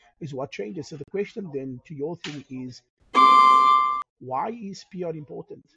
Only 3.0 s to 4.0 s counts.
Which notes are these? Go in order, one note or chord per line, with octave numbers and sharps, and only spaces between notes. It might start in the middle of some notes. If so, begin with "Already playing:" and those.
C6 D6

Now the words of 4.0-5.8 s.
why is PR important?